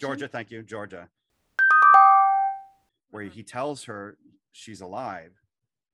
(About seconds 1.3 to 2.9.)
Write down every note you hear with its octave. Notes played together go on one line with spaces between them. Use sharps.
G6
D#6
D6
G5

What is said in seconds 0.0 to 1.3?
Georgia, thank you, Georgia,